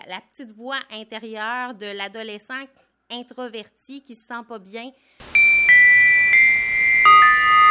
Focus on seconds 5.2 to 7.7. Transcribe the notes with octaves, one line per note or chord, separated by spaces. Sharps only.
D7
B6
C7
D#6
A6